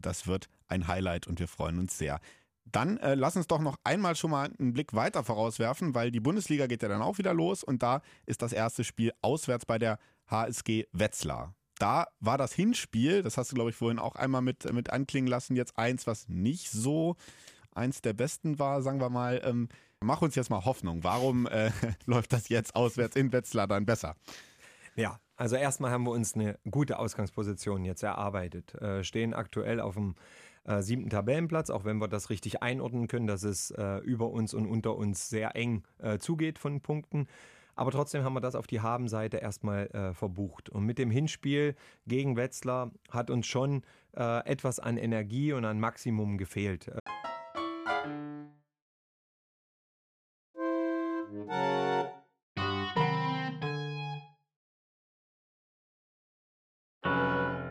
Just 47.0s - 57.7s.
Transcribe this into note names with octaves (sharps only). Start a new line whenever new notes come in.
G#5 C6
E5 A#5 E6
E4 D5 C#6
G#4 D5 F5 F#5 B5 F6
D3
E4 C5
G#2
C#3 F#3 A#4 F#5 A5
G2 G3 F#4 C6 D#6 F#6
C3 D#3 F#3 C4 A#4 F#5 B5
D3 G#5
F1 F#3 C#4 B4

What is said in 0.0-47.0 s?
Das wird ein Highlight und wir freuen uns sehr. Dann äh, lass uns doch noch einmal schon mal einen Blick weiter vorauswerfen, weil die Bundesliga geht ja dann auch wieder los und da ist das erste Spiel auswärts bei der HSG Wetzlar. Da war das Hinspiel, das hast du glaube ich vorhin auch einmal mit, mit anklingen lassen, jetzt eins, was nicht so eins der besten war, sagen wir mal. Ähm, mach uns jetzt mal Hoffnung. Warum äh, läuft das jetzt auswärts in Wetzlar dann besser? Ja, also erstmal haben wir uns eine gute Ausgangsposition jetzt erarbeitet. Äh, stehen aktuell auf dem äh, siebten Tabellenplatz, auch wenn wir das richtig einordnen können, dass es äh, über uns und unter uns sehr eng äh, zugeht von Punkten. Aber trotzdem haben wir das auf die Habenseite erstmal äh, verbucht. Und mit dem Hinspiel gegen Wetzlar hat uns schon äh, etwas an Energie und an Maximum gefehlt.